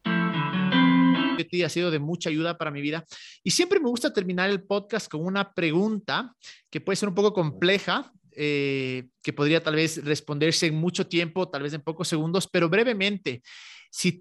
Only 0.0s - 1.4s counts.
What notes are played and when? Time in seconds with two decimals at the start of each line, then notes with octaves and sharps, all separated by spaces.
0.06 F3 A3 E4
0.34 D3 E3
0.53 D3 F#3
0.72 F3 C4 B4 C5
1.15 C#4 D#4 E4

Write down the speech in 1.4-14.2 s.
de ti ha sido de mucha ayuda para mi vida. Y siempre me gusta terminar el podcast con una pregunta que puede ser un poco compleja, eh, que podría tal vez responderse en mucho tiempo, tal vez en pocos segundos, pero brevemente, si